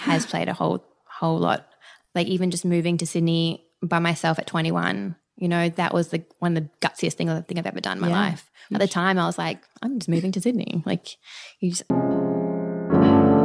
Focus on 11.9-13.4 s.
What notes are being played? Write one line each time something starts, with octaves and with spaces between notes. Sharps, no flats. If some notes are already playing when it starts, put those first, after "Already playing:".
Already playing: C3 F3 G#3 C#4 F4
G2 D3 F3 A3 C#4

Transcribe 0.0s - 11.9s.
has played a whole whole lot. Like even just moving to Sydney by myself at 21, you know, that was the one of the gutsiest thing I think I've ever done in my life. At the time, I was like, I'm just moving to Sydney. Like, you just,